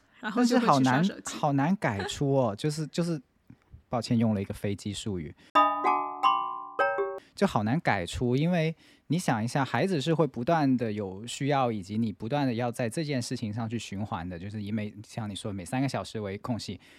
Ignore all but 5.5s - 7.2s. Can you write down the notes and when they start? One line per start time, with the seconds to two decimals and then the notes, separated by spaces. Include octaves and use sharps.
5.55 D4 D#5 E5 G#5 B5 D#6
5.84 F#4 F#5 G#5 A5 D6
6.23 G5 B5 C6 D6
6.79 A#4 C#5 G5 A#5
6.98 G4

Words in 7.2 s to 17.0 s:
就好难改出。因为你想一下，孩子是会不断的有需要，以及你不断的要在这件事情上去循环的，就是以每像你说每三个小时为空隙。